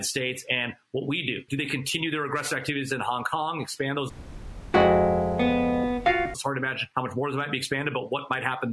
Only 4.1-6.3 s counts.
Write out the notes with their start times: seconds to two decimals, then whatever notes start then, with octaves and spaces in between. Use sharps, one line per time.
4.74 F2 G#3 E4 F#4 F#5
5.39 B3
6.06 F4 F#4 F5